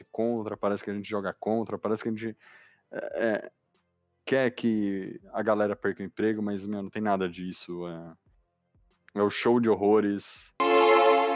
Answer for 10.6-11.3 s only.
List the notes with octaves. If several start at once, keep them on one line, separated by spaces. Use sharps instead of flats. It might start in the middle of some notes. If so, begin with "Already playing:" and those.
Already playing: C#4 F4 A4 C6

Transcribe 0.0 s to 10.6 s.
contra, parece que a gente joga contra, parece que a gente é, é quer que a galera perca o emprego, mas meu, não tem nada disso. É, é o show de horrores.